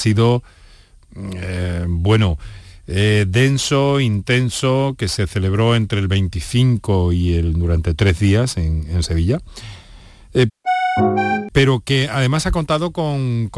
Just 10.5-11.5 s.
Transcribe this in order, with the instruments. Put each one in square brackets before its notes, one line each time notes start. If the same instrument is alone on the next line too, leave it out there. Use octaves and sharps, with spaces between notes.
[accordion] F#5
[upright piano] G#2 F#4 F5
[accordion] G5
[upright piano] G#3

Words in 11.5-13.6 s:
pero que además ha contado con,